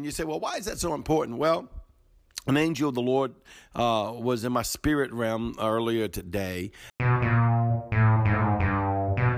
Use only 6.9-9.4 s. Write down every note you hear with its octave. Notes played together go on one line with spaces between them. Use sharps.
B2
A#2
A2
G#2
A2
G#2
G2
B2